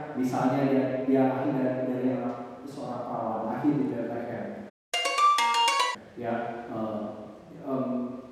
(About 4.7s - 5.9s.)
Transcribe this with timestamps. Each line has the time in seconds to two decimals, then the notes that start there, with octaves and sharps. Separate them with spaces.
4.94 F5
5.05 C#5
5.18 D6
5.38 A#3
5.54 A#4
5.68 C#5
5.80 B5